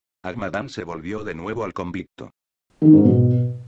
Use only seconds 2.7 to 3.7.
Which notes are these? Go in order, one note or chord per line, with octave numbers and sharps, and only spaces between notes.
D#3
G#2
B2